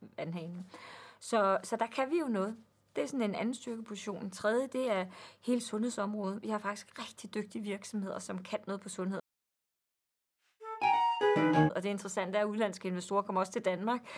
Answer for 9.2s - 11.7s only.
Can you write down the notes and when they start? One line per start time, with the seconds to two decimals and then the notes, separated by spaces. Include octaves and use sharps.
10.61 A4
10.82 G5 G#5 A#5
10.94 F#5
11.21 G#4 B4
11.36 E3 D4 D#4
11.53 D#2 D#3 C#5 G#5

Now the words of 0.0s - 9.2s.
vandhanen. Så, så der kan vi jo noget. Det er sådan en anden styrkeposition. En tredje, det er hele sundhedsområdet. Vi har faktisk rigtig dygtige virksomheder, som kan noget på sundhed.